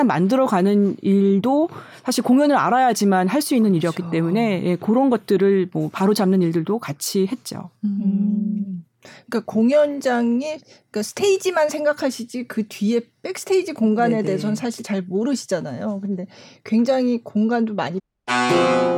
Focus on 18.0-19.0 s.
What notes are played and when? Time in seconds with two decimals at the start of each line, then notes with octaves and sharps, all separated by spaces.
18.28 B2
18.49 F3 G#3 C4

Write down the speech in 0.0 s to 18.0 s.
만들어가는 일도 사실 공연을 알아야지만 할수 있는 일이었기 그렇죠. 때문에 예, 그런 것들을 뭐 바로 잡는 일들도 같이 했죠. 음. 그러니까 공연장이 그러니까 스테이지만 생각하시지 그 뒤에 백스테이지 공간에 네네. 대해서는 사실 잘 모르시잖아요. 근데 굉장히 공간도 많이